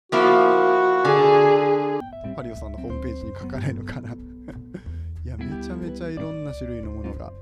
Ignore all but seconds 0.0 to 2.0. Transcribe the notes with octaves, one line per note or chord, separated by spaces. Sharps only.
F3 A#3 E4 F#4
D3 G#4